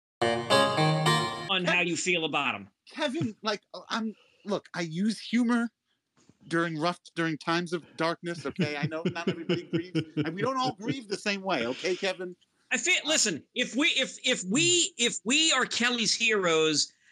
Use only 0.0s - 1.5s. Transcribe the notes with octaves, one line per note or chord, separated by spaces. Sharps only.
A#2
G#3 C#4 G#4
D#3
A#3 F4 A#4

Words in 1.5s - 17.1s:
on how you feel about him. Kevin, like uh, I'm look, I use humor during rough during times of darkness. Okay, I know not everybody grieves, and we don't all grieve the same way. Okay, Kevin. I feel. Listen, if we if if we if we are Kelly's heroes,